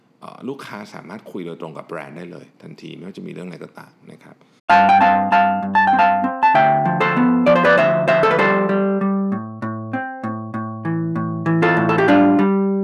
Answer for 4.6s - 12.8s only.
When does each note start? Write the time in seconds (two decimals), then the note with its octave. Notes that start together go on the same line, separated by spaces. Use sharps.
4.70 G2 F5 A5
4.89 G5
5.01 C4 F5 A5
5.31 G2 F5 A5
5.63 G2
5.75 A5
5.87 G5
5.93 C4
5.99 F5 A5
6.24 C4
6.43 A5
6.54 D2 E5 G5
6.85 F3
7.01 A4 C5
7.17 B3
7.46 F3 D5
7.56 C5
7.65 B4 D5
7.78 D2 C5 E5
8.08 F3 C5 E5
8.23 A4
8.31 B4
8.39 G3 A4 C5
8.69 G3
9.01 G3
9.32 A2
9.62 A2
9.93 C4
10.24 A2
10.54 A2
10.85 E3
11.16 A2
11.46 E3
11.62 F4 A4
11.77 A2
11.89 A4
11.98 G4
12.08 G3 D4 F4
12.39 G3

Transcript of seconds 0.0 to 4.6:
ลูกค้าสามารถคุยโดยตรงกับแบรนด์ได้เลย ทันทีไม่ว่าจะมีเรื่องอะไรก็ตามนะครับ